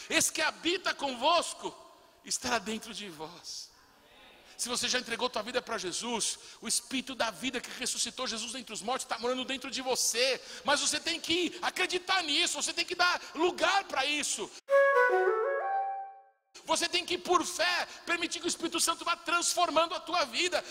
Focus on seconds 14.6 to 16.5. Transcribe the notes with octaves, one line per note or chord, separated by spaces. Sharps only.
C#5
B4
F#4
A4
C#5
G5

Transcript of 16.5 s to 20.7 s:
Você tem que, por fé, permitir que o Espírito Santo vá transformando a tua vida,